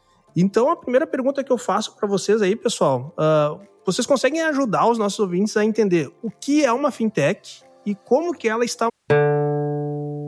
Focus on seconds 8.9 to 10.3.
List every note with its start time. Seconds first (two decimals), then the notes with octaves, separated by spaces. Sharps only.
9.10 D3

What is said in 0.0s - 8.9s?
Então, a primeira pergunta que eu faço para vocês aí, pessoal, uh, vocês conseguem ajudar os nossos ouvintes a entender o que é uma fintech e como que ela está